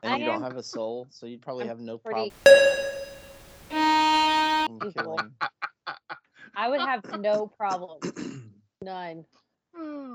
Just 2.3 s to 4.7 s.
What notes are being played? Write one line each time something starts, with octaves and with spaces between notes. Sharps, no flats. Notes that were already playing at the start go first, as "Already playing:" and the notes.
C#5
D#4